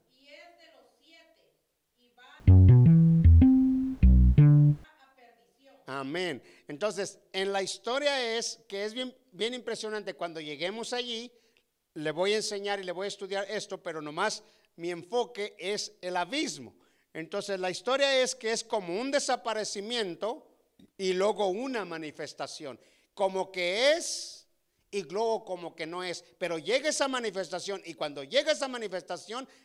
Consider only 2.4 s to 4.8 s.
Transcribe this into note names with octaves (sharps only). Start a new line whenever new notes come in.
F#2
B2
E3
E2
C4
B1
D3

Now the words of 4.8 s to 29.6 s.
a perdición. Amén. Entonces, en la historia es que es bien, bien impresionante. Cuando lleguemos allí, le voy a enseñar y le voy a estudiar esto, pero nomás mi enfoque es el abismo. Entonces, la historia es que es como un desaparecimiento y luego una manifestación. Como que es y luego como que no es. Pero llega esa manifestación y cuando llega esa manifestación,